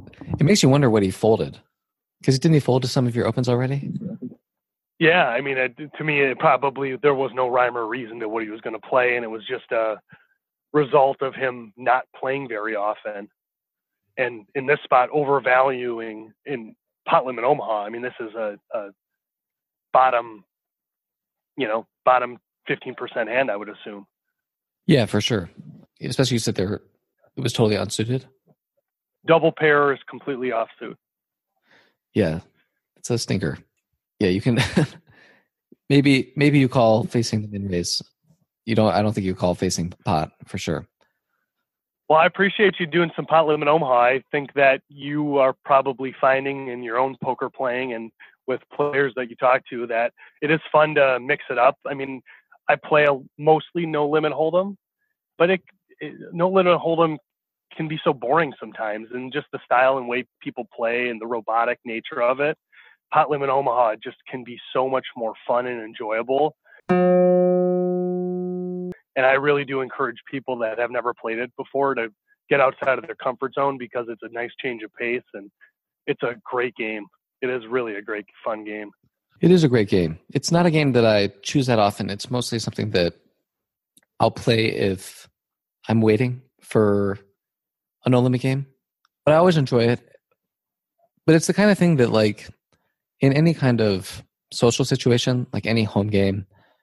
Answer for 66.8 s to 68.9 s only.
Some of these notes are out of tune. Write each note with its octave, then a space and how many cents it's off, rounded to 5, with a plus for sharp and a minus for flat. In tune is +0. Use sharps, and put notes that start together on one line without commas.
F#3 -45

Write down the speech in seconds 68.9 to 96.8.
and i really do encourage people that have never played it before to get outside of their comfort zone because it's a nice change of pace and it's a great game. It is really a great fun game. It is a great game. It's not a game that i choose that often. It's mostly something that i'll play if i'm waiting for a no game but I always enjoy it. But it's the kind of thing that, like, in any kind of social situation, like any home game,